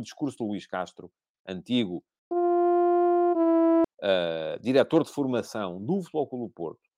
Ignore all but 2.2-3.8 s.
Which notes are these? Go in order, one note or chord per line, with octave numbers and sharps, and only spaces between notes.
F4
E4